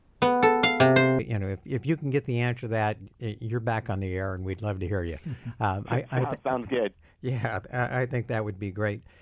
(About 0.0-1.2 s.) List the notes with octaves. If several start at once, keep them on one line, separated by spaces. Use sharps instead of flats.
B3
A4
F5
C3
C5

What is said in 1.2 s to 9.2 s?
it, you know, if, if you can get the answer to that, you're back on the air, and we'd love to hear you. Um, I, I th- sounds good. Yeah, I, I think that would be great